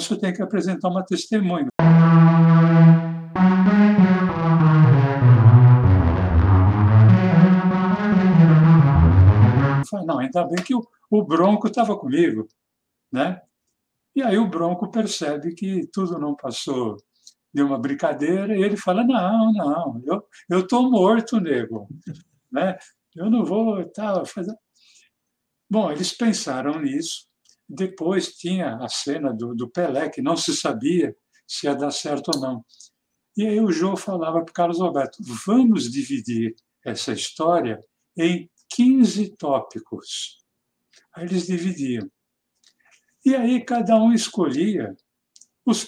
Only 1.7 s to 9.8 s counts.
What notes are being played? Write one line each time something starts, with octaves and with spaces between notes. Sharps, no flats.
E3
F#3
G#3
F#3
E3
D#3
B2
C#3
B2
A2
B2
F#2
E2
F#2
E2
G#2
F#2
G#2
A2
F#3
E3
F#3
F#3
G#3
F#3
E3
D#3
E3
C#3
E2
F#2
G#2
B2
C#3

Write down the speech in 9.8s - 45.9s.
Falei, não, ainda bem que o, o Bronco estava comigo. Né? E aí o Bronco percebe que tudo não passou de uma brincadeira e ele fala: Não, não, eu estou morto, nego. né? Eu não vou tá, fazer. Bom, eles pensaram nisso. Depois tinha a cena do, do Pelé, que não se sabia se ia dar certo ou não. E aí o João falava para o Carlos Alberto: vamos dividir essa história em 15 tópicos. Aí eles dividiam. E aí cada um escolhia os